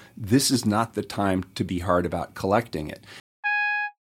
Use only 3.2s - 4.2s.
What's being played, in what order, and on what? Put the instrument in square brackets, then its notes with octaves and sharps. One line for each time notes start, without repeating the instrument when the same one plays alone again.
[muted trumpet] G#5